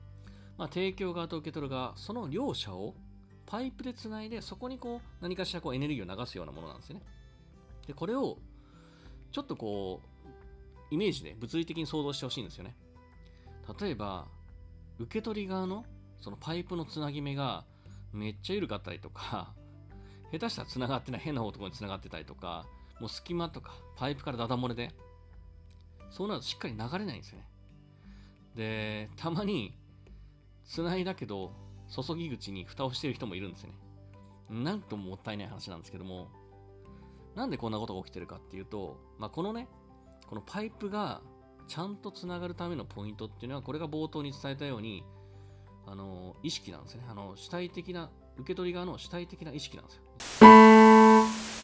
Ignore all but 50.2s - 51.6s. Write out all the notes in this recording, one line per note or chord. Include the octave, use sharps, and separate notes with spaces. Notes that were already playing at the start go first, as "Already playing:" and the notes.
A3 B5